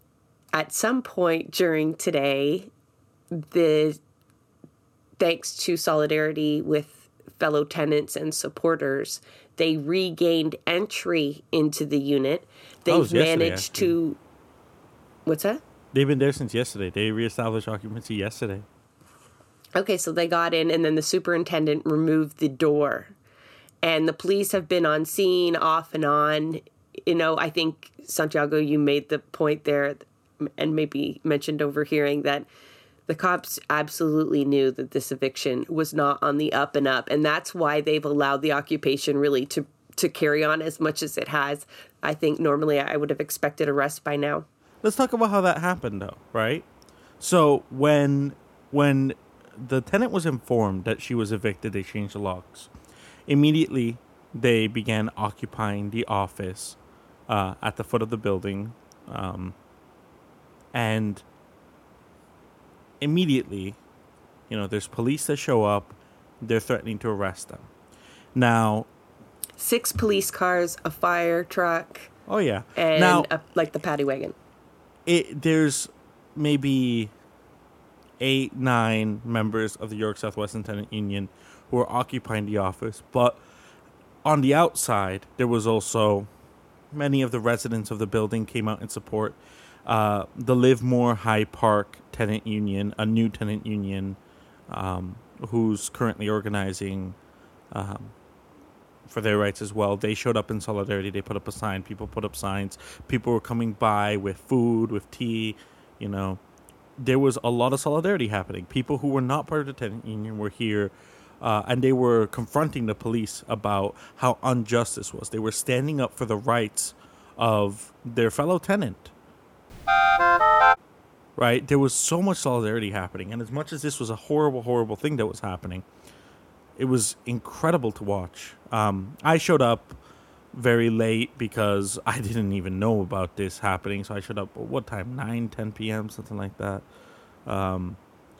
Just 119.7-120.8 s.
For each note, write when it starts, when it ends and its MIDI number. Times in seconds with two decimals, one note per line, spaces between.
119.88 120.16 77
119.88 120.16 79
119.88 120.16 87
120.19 120.36 65
120.19 120.36 72
120.40 120.60 69
120.40 120.60 75
120.60 120.72 69
120.60 120.72 72
120.60 120.72 77
120.60 120.72 79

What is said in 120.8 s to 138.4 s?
Right? There was so much solidarity happening, and as much as this was a horrible, horrible thing that was happening, it was incredible to watch. Um, I showed up very late because I didn't even know about this happening. So I showed up what time? 9, 10 p.m., something like that. Um,